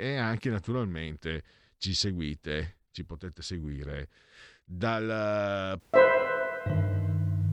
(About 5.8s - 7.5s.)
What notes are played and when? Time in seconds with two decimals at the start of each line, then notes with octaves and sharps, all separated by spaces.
5.94 B4 C5 E5
6.66 G2 D#3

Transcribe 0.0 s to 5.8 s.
e anche naturalmente ci seguite, ci potete seguire dal